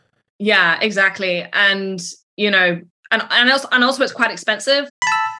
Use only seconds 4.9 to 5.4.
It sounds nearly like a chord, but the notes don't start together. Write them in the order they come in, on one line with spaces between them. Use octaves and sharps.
B5 A5 E6